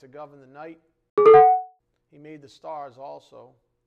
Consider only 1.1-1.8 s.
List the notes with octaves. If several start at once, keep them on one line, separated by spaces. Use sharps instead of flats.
G#4
A4
F#5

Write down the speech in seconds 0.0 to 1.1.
to govern the night.